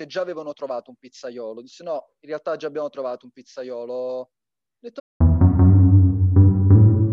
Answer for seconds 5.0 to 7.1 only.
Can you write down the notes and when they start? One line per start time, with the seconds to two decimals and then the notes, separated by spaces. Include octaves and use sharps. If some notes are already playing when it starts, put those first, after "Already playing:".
5.20 E2
5.41 F#2
5.59 F#2
5.69 G2
5.79 F#2
5.89 G2
5.99 F#2
6.36 G2
6.70 G2
6.75 A2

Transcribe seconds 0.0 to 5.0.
già avevano trovato un pizzaiolo. Disse no, in realtà già abbiamo trovato un pizzaiolo. Ho detto